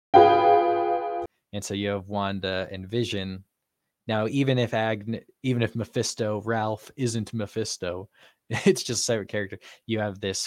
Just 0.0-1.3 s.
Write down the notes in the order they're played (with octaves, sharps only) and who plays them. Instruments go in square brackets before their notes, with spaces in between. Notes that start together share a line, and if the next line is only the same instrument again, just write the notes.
[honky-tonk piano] F4 G#4 B4 F5 G5